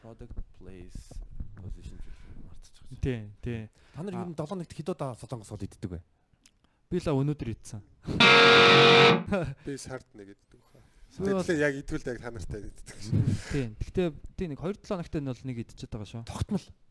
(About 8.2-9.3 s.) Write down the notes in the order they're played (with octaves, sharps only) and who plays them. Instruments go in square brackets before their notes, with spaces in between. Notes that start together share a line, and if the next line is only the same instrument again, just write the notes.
[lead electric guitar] F#3 A#3